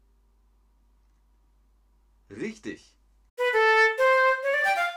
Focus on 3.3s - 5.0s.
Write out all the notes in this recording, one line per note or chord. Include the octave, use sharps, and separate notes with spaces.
B4
A4
C5
C#5
D5
G5
F5